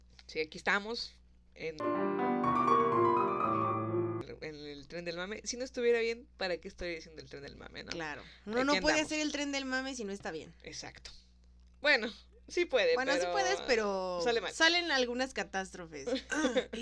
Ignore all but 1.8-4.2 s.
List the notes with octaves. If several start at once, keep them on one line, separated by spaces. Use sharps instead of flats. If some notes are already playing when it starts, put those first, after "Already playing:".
Already playing: A#2 D4 C6
G3
B3
C2 C#6
D6
A#3 C#6
C#6
A#2 C6
B5
G3 D#6
D6
A2 D#6
D6
C#6
A2 D6
F3